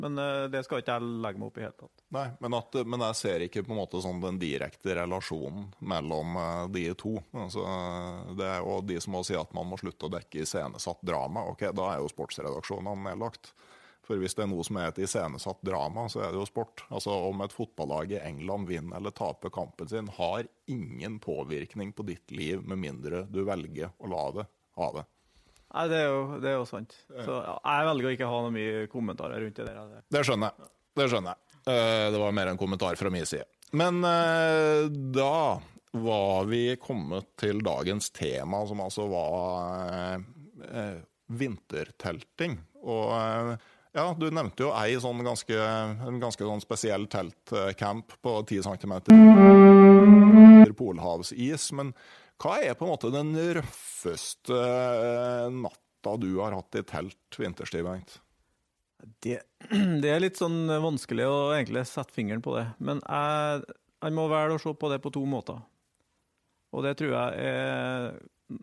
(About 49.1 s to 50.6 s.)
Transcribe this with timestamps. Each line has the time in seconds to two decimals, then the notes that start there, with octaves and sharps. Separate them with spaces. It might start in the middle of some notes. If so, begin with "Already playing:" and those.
Already playing: A3
49.38 G3
50.03 G#3
50.34 A3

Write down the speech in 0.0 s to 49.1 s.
Men uh, det skal ikke jeg legge meg opp i helt tatt. Nei, men, at, men, jeg ser ikke på en måte sånn den direkte relasjonen mellom uh, de to. Altså, det er jo de som må si at man må slutte å dekke iscenesatt drama. Ok, da er jo sportsredaksjonene nedlagt. For hvis det er noe som er et iscenesatt drama, så er det jo sport. Altså Om et fotballag i England vinner eller taper kampen sin, har ingen påvirkning på ditt liv med mindre du velger å la det ha det. Nei, det er jo, det er jo sant. Så ja, Jeg velger å ikke ha noe mye kommentarer rundt det der. Det skjønner jeg. Det skjønner jeg. Eh, det var mer en kommentar fra min side. Men eh, da var vi kommet til dagens tema, som altså var eh, vintertelting. Og ja, du nevnte jo ei sånn ganske, en ganske sånn spesiell teltcamp på 10 cm